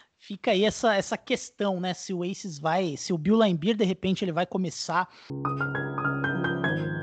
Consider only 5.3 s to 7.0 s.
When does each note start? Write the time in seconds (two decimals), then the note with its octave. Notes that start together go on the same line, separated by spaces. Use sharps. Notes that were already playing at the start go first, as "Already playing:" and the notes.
Already playing: C#2
5.45 C#3 D#6
5.61 F6
5.74 C#2 G#6
5.98 D#6
6.05 C#2 F6
6.24 G6
6.35 F3
6.44 G6
6.64 G#1 G#6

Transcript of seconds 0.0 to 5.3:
fica aí essa, essa questão, né? Se o Aces vai, se o Bill Laimbeer, de repente, ele vai começar